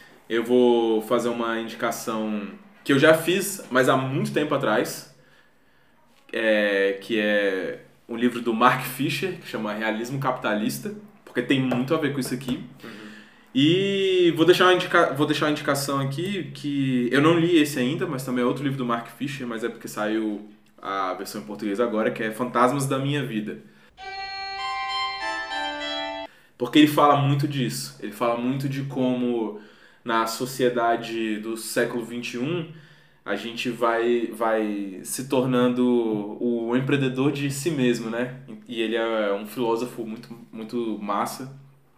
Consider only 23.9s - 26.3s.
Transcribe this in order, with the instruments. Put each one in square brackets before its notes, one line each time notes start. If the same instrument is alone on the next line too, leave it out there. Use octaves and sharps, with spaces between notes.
[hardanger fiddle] G4
[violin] C6
C6
[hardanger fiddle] E4 [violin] A5
[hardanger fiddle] D4 [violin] G5
[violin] E5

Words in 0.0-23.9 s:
eu vou fazer uma indicação que eu já fiz, mas há muito tempo atrás, é, que é um livro do Mark Fisher, que chama Realismo Capitalista, porque tem muito a ver com isso aqui. Uhum. E vou deixar, uma indica, vou deixar uma indicação aqui, que eu não li esse ainda, mas também é outro livro do Mark Fisher, mas é porque saiu a versão em português agora, que é Fantasmas da Minha Vida.